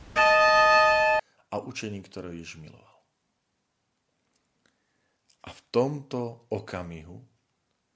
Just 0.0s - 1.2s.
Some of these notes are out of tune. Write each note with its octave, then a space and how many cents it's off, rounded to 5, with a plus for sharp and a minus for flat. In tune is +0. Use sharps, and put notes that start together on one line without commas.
D#5 +0 A5 -15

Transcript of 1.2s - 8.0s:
a učeník, ktorý Ježiš miloval. A v tomto okamihu